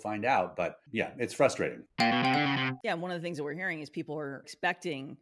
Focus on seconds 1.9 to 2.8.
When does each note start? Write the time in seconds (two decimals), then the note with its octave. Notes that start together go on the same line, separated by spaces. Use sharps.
2.00 A#2 F5 G5
2.12 B2
2.23 C3 G5
2.34 D3 F#5
2.46 C#3
2.57 C3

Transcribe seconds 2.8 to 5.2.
Yeah, one of the things that we're hearing is people are expecting